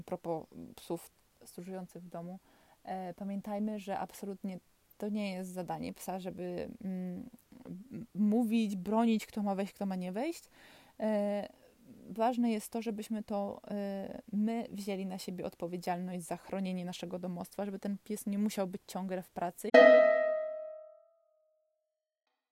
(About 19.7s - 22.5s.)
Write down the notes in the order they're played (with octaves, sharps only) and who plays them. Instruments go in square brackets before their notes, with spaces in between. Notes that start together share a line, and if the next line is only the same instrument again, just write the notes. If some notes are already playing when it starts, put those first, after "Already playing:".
[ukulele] D#5 E5